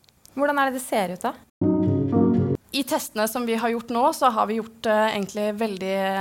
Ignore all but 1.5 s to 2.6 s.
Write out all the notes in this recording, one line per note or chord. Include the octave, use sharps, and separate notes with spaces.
F#3 D#4
C#3
F#3 A#3
C#3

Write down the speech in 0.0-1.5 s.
Hvordan er det det ser ut, da?